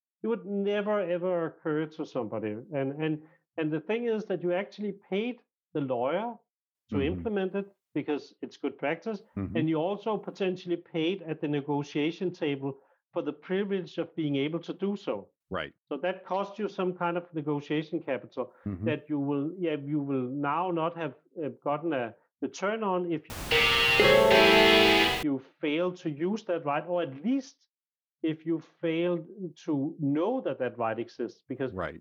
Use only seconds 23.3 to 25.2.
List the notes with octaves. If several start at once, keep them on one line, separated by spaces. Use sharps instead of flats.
C3 A#4
G3 A3 G#4 A4 C5 C#5
B3 E4 G4 G#4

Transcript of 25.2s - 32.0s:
you fail to use that right or at least if you fail to know that that right exists because right.